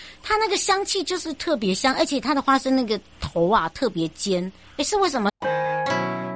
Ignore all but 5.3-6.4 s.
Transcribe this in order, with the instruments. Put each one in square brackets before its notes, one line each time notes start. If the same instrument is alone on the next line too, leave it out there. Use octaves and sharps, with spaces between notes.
[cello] D#3 [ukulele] C5 B5 [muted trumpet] G#5
[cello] B2 F#3 [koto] C#4 E4